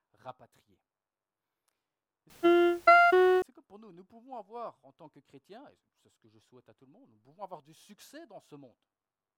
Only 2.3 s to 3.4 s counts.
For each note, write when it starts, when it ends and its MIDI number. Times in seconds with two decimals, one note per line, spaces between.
2.44 2.71 65
2.87 3.12 77
3.12 3.39 66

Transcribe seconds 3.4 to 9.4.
c'est comme pour nous, nous pouvons avoir, en tant que chrétiens, et c'est ce que je souhaite à tout le monde, nous pouvons avoir du succès dans ce monde.